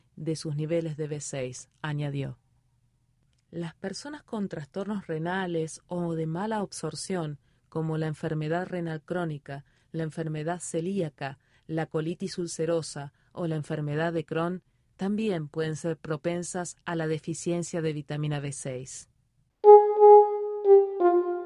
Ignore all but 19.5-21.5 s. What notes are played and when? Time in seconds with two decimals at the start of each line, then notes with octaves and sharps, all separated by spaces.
19.65 G#4
19.98 G#4
20.65 G4
21.00 F4